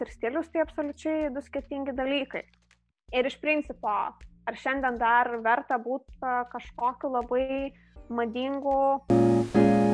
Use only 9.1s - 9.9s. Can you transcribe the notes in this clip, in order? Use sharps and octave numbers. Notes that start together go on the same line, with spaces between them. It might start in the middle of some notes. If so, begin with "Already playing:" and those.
Already playing: A#2 G#3 C#4 F4
A#2 G#3 C#4 F4 G#4